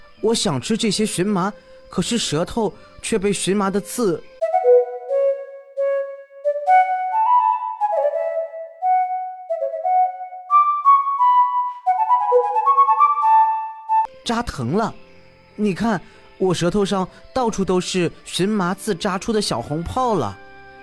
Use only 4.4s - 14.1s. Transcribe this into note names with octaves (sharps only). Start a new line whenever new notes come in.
E5
F#5
B4
C#5
C#5
D5
F#5
A5
B5
A5
G#5
E5
C#5
D5
E5
F#5
E5
C#5
E5
F#5
D6
C#6
B5
F#5
A5
B5
G#5
B4
G#5
A5
C#6
C#6
A5
D6
A5
A5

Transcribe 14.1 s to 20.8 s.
扎疼了。你看，我舌头上到处都是荨麻刺扎出的小红泡了。